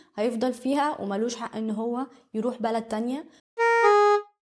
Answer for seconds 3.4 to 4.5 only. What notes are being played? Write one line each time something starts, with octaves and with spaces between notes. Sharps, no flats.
A#4
G#4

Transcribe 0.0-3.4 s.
هيفضل فيها وملوش حق إن هو يروح بلد تانية.